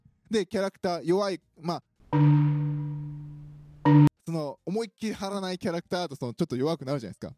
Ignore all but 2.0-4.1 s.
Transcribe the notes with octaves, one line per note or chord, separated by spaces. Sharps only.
D3 D4
D3 D4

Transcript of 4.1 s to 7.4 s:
その、思いっきり張らないキャラクターと、その、ちょっと弱くなるじゃないですか。